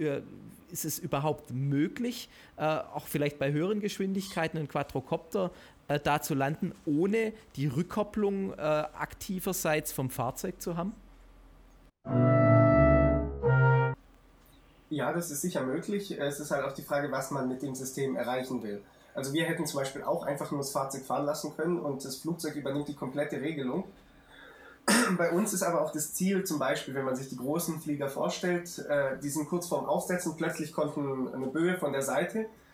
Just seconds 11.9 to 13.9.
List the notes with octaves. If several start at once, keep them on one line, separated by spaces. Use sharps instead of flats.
G1 B2 D4 E5
A#2
C#2
C3 A#4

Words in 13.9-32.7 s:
Ja, das ist sicher möglich. Es ist halt auch die Frage, was man mit dem System erreichen will. Also wir hätten zum Beispiel auch einfach nur das Fahrzeug fahren lassen können und das Flugzeug übernimmt die komplette Regelung. Bei uns ist aber auch das Ziel, zum Beispiel, wenn man sich die großen Flieger vorstellt, äh, die sind kurz vorm Aufsetzen, plötzlich kommt eine Böe von der Seite.